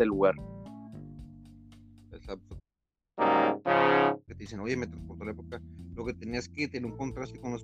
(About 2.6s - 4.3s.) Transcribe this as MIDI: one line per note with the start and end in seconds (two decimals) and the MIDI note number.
3.18 3.50 44
3.18 3.50 49
3.18 3.50 54
3.18 3.50 55
3.18 3.50 58
3.18 3.50 63
3.66 4.08 44
3.66 4.08 49
3.66 4.08 53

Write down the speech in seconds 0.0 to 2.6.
lugar. Exacto,